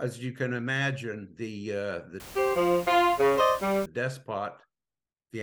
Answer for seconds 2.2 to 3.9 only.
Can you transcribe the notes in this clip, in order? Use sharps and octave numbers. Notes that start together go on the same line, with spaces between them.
G4 C5
F3
F4
C#3
C5 D5 D#5
G3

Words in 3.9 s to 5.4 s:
despot, the